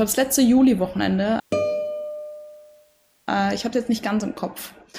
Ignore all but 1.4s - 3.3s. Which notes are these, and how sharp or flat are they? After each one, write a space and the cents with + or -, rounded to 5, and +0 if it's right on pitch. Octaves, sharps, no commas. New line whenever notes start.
D5 +40